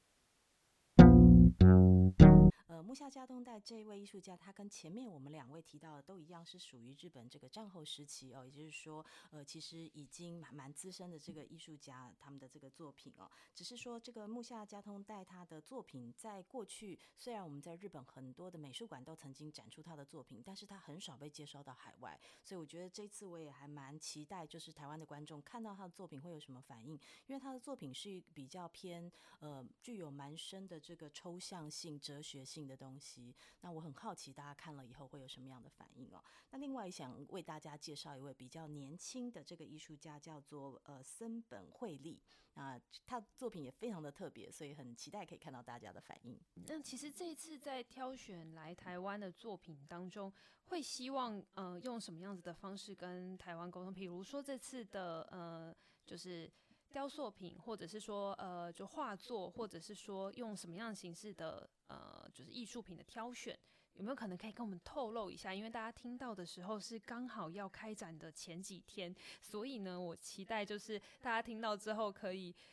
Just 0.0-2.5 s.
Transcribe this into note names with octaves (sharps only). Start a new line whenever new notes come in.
A#1 D#2 F3 B3
F#2
D#1 D#3 F#3